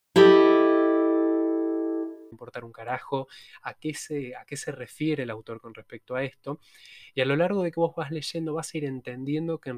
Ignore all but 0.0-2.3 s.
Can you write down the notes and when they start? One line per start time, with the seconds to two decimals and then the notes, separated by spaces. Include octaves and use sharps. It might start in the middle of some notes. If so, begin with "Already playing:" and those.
0.16 E4 G4 A4 D#5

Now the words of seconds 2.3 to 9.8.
importar un carajo. ¿A qué, se, ¿A qué se refiere el autor con respecto a esto? Y a lo largo de que vos vas leyendo, vas a ir entendiendo que en